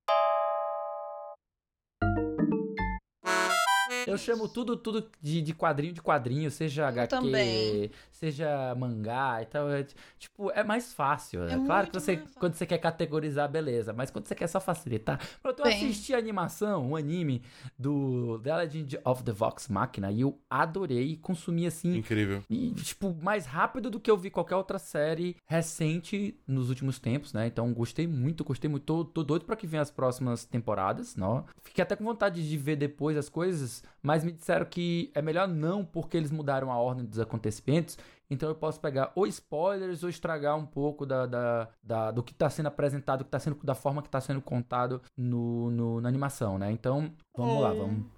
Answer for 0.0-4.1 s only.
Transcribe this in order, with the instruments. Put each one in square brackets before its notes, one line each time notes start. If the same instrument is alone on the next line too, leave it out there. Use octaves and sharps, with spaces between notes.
[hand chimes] D5 E5 G#5 C6 D#6
[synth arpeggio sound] G1 G2 G#3 E4 F5 F6
D#4 A#4
E3 F3 G#3 A3 D4 D#4
G3 A4
G1 F#3 A5 A6 C7
[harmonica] F#3 A3 E4
E5 F5
G5 B5
B3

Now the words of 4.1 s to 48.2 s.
Eu chamo tudo, tudo de, de quadrinho de quadrinho, seja HQ, também. seja mangá e tal. é, tipo, é mais fácil. É, É claro que você, quando você quer categorizar, beleza. Mas quando você quer só facilitar. Pronto, eu Bem. assisti a animação, um anime do The Legend of the Vox Machina e eu adorei, consumi assim. Incrível. E, tipo, mais rápido do que eu vi qualquer outra série recente nos últimos tempos, né? Então, gostei muito, gostei muito. Tô, tô doido pra que venham as próximas temporadas, não? Fiquei até com vontade de ver depois as coisas, mas me disseram que é melhor não, porque eles mudaram a ordem dos acontecimentos. Então eu posso pegar ou spoilers ou estragar um pouco da, da, da- do que tá sendo apresentado, que tá sendo, da forma que tá sendo contado no, no- na animação, né? Então, vamos lá, vamos.